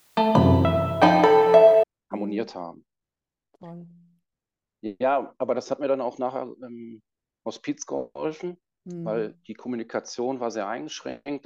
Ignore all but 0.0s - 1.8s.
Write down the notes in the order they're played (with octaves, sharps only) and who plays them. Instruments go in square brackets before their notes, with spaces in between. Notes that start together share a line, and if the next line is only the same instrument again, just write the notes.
[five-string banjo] A3
[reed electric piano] F#2 C3 E3 [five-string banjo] B5
[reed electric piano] E5
[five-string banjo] F3 D#4 B5 [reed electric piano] G5
[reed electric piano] A4 [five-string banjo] B5
[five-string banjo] E5